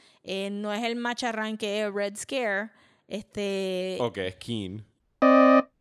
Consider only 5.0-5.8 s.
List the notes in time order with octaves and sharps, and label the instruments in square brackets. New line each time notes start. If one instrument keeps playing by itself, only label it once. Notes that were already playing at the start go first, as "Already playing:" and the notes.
[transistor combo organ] C4 D5 D#5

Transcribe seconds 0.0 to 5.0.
Eh, no es el macharrán que es Red Scare. Este, Ok, es Keen.